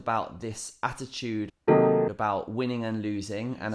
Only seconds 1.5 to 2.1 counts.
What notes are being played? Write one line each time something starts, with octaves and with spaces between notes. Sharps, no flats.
C3 D#3 F#3 A#3 D#4 A4